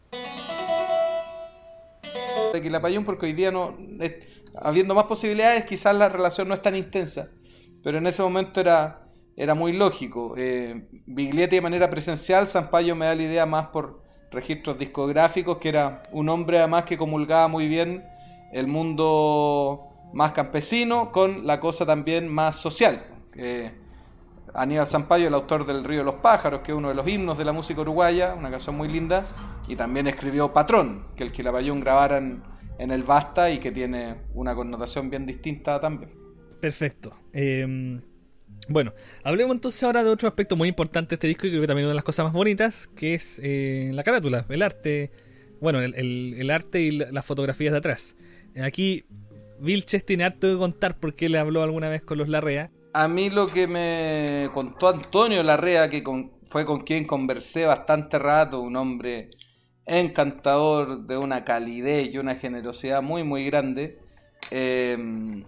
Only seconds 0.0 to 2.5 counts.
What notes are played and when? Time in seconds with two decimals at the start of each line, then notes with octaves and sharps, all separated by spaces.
0.13 B3
0.24 C#4
0.37 D4
0.49 E4
0.58 F#4
0.68 E4
0.78 F#4
0.88 E4
2.04 D4
2.15 B3
2.27 B3
2.36 A3